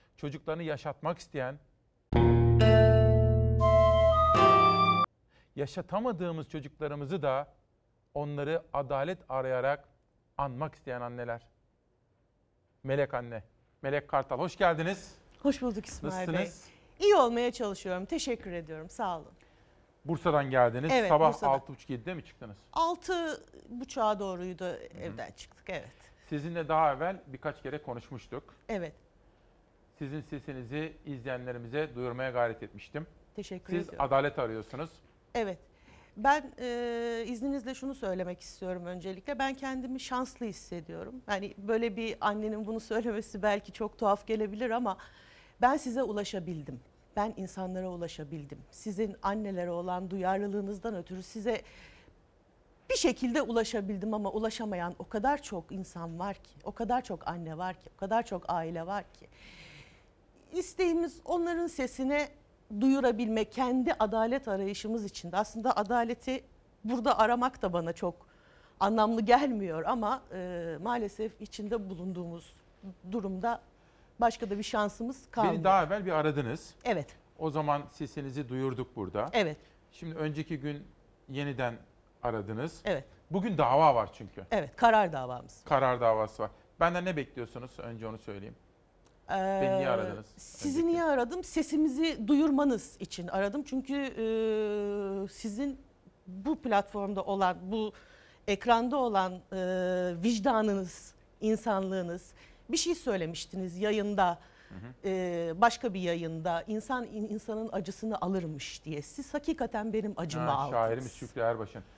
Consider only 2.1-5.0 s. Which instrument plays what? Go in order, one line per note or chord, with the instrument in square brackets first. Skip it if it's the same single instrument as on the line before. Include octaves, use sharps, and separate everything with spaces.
[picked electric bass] D#1 A#2
[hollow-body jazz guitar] A3
[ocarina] E5 [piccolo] C6
[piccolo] D#6
[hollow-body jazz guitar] G#2 F3 G4 [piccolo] D6